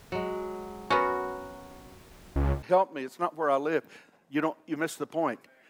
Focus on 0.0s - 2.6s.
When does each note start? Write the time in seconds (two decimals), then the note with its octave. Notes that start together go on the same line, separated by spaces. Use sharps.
0.12 F#3 G#3
0.90 B3 C#4 F#4 A#4
2.36 C#2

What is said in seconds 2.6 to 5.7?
help me. It's not where I live. You don't, you miss the point.